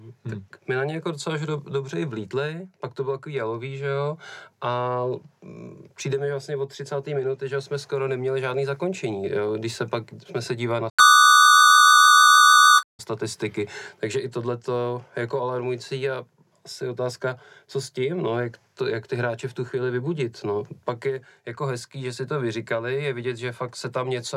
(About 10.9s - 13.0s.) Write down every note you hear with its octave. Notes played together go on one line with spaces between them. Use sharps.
D6 D#6 F#6